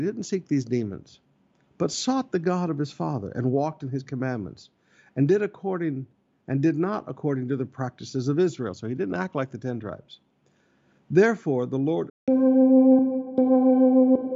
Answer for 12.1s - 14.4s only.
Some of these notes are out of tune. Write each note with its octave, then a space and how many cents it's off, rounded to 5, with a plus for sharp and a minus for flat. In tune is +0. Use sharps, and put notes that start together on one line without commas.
C4 -5
C4 -25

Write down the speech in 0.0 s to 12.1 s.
didn't seek these demons, but sought the God of his father and walked in his commandments and did according and did not according to the practices of Israel. So he didn't act like the 10 tribes. Therefore, the Lord